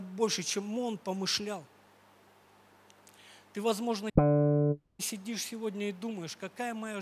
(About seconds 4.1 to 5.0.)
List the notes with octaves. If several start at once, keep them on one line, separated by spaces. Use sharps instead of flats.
D3